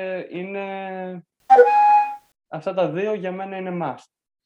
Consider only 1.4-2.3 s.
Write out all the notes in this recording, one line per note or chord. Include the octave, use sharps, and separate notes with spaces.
G5
B4
G#5